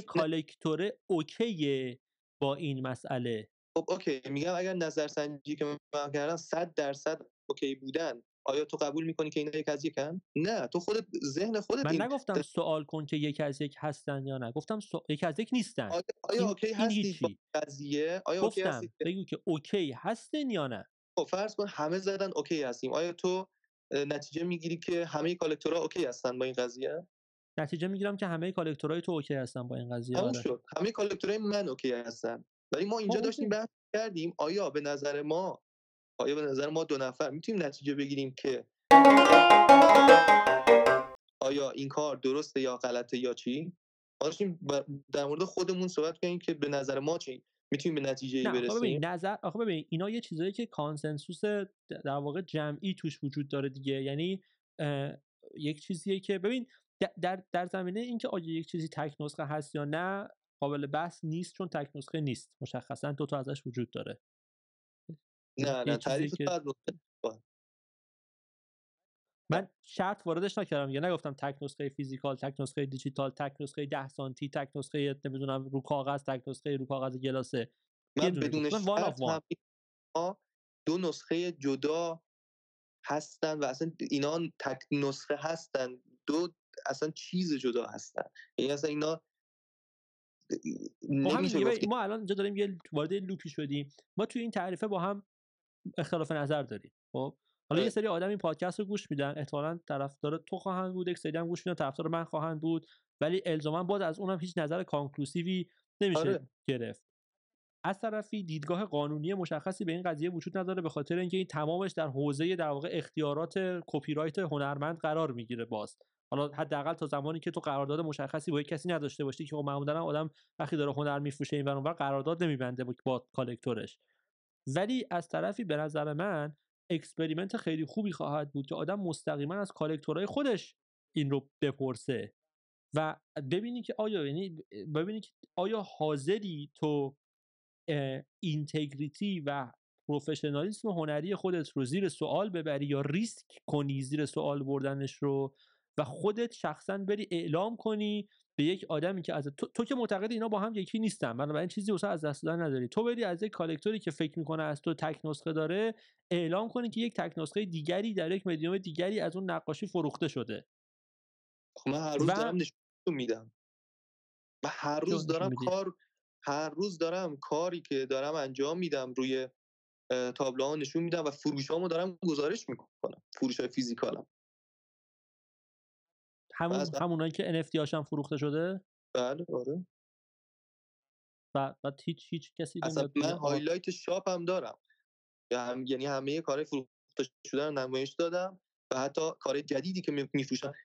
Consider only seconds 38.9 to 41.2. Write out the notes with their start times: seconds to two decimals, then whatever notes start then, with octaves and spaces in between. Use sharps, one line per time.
38.91 E3 C#4
39.05 C#4
39.10 G#3
39.17 F4
39.25 G4
39.30 E3 F4
39.50 G#3
39.69 E3 C#4
39.82 E4
39.89 G#3
39.95 C#4
40.08 E3 C4
40.28 G#3
40.47 C3
40.67 G3 A#3
40.86 C3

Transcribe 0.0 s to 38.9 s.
collector ه اوکیه با این مسئله. خب اوکی میگم اگر نظرسنجی که من کردم 100 درصد اوکی بودن آیا تو قبول می‌کنی که اینا یک از یکن نه تو خودت ذهن خودت من این نگفتم سوال کن که یک از یک هستن یا نه گفتم سو... یک از یک نیستن. آیا, آیا این- اوکی با هیچی. قضیه؟ آیا اوکی گفتم که بگو که اوکی هستن یا نه. خب فرض کن همه زدن اوکی هستیم. آیا تو نتیجه می‌گیری که همه collector ها اوکی هستن با این قضیه؟ نتیجه می‌گیرم که همه collector های تو اوکی هستن با این قضیه تموم آره. شد. همه collector های من اوکی هستن. ولی ما اینجا خب، داشتیم. بحث کردیم. آیا به نظر ما آیا به نظر ما دو نفر می‌تونیم نتیجه بگیریم که